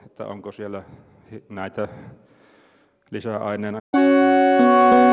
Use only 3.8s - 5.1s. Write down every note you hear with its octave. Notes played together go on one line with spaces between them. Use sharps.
C#4 F#4 C#5 F#5
B3
B3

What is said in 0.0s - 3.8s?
että onko siellä näitä lisäaineena